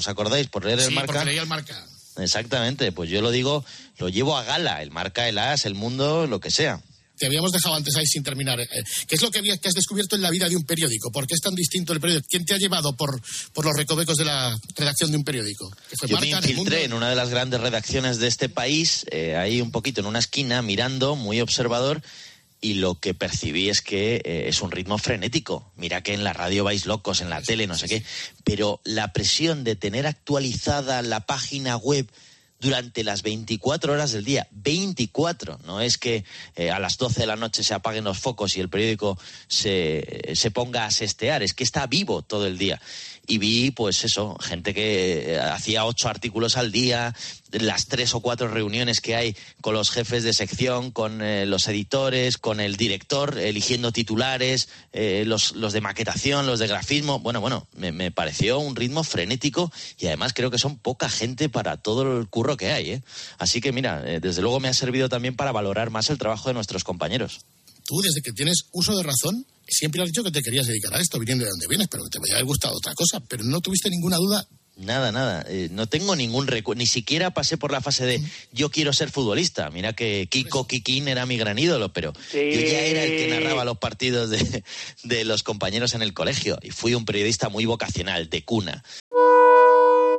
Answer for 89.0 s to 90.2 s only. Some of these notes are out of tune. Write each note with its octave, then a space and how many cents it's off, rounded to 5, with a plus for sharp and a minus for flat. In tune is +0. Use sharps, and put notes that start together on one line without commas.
D#4 +0 B4 +0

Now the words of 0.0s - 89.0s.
¿os acordáis? Por leer el Sí, marca. porque leía el marca. Exactamente, pues yo lo digo, lo llevo a gala, el marca, el as, el mundo, lo que sea. Te habíamos dejado antes ahí sin terminar. Eh, ¿Qué es lo que, has descubierto en la vida de un periódico? ¿Por qué es tan distinto el periódico? ¿Quién te ha llevado por, por los recovecos de la redacción de un periódico? ¿Que fue Yo me infiltré en una de las grandes redacciones de este país, eh, ahí un poquito en una esquina, mirando, muy observador, y lo que percibí es que eh, es un ritmo frenético. Mira que en la radio vais locos, en la tele, no sé qué, pero la presión de tener actualizada la página web durante las 24 horas del día, 24, no es que eh, a las 12 de la noche se apaguen los focos y el periódico se, se ponga a sestear, es que está vivo todo el día. Y vi, pues eso, gente que eh, hacía ocho artículos al día, las tres o cuatro reuniones que hay con los jefes de sección, con eh, los editores, con el director, eligiendo titulares, eh, los, los de maquetación, los de grafismo. Bueno, bueno, me, me pareció un ritmo frenético y además creo que son poca gente para todo el curro que hay. ¿eh? Así que mira, eh, desde luego me ha servido también para valorar más el trabajo de nuestros compañeros. Tú, desde que tienes uso de razón, siempre has dicho que te querías dedicar a esto, viniendo de donde vienes, pero que te podría haber gustado otra cosa. Pero no tuviste ninguna duda. Nada, nada. Eh, no tengo ningún recuerdo. Ni siquiera pasé por la fase de yo quiero ser futbolista. Mira que Kiko Kikín era mi gran ídolo, pero Sí. yo ya era el que narraba los partidos de, de los compañeros en el colegio. Y fui un periodista muy vocacional, de cuna.